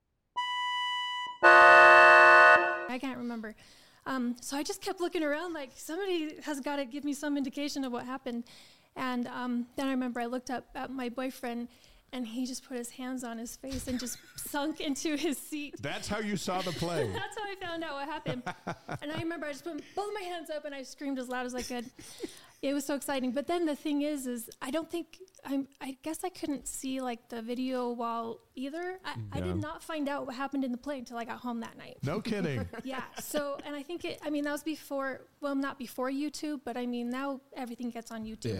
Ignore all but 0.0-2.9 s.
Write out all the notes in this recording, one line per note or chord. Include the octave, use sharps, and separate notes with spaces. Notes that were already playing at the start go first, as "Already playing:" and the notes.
B5
F4 B4 C#5 D#5 A5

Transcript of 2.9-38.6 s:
I can't remember. Um, so I just kept looking around, like somebody has got to give me some indication of what happened. And um, then I remember I looked up at my boyfriend, and he just put his hands on his face and just sunk into his seat. That's how you saw the play. That's how I found out what happened. and I remember I just put both my hands up and I screamed as loud as I could. It was so exciting. But then the thing is, is I don't think I'm. I guess I couldn't see like the video while either. I, I did not find out what happened in the play until I got home that night. No kidding. Yeah. So, and I think it. I mean, that was before. Well, not before YouTube, but I mean, now everything gets on YouTube Yeah.